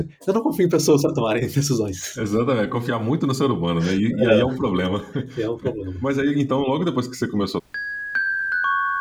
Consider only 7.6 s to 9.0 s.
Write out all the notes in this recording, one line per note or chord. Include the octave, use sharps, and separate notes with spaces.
G#6
G6
F#6
C#6